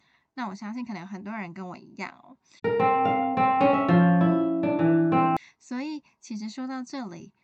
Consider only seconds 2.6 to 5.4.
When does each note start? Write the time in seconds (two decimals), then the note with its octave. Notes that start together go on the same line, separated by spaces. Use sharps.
2.64 A#4
2.80 C4
3.05 F5
3.37 C4
3.61 C#4
3.73 E5
3.89 F3
4.21 E4
4.63 D4
4.79 E3
5.12 C4